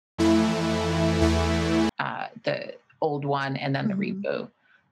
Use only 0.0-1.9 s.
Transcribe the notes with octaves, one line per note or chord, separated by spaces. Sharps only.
F2 E3 A3 E4
E2 E3 A3 E4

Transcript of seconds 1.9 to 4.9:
uh, the old one, and then the Mhm. reboot.